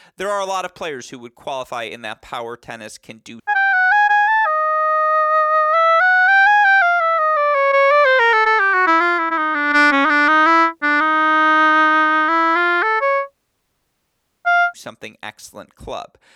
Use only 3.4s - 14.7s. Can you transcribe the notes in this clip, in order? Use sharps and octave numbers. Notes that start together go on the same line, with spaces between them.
G#5
G5
F#5
G#5
G#5
A5
D#5
E5
F#5
G5
G#5
G5
F5
E5
D#5
D5
C#5
C#5
D5
C5
A#4
A4
A4
G4
F#4
E4
F4
E4
E4
D#4
D4
D4
C#4
D#4
D4
D#4
E4
D4
D#4
E4
F4
A4
C#5
F5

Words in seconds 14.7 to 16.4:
something excellent club.